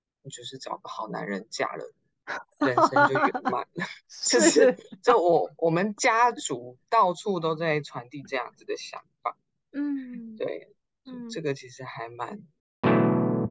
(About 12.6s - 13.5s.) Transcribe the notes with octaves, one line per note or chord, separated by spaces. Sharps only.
B2 D3 E3 F#3 A3 E4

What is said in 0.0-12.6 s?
你就是找个好男人嫁了，人生就圆满了。是就是，就我我们家族到处都在传递这样子的想法。嗯，对，嗯，这个其实还蛮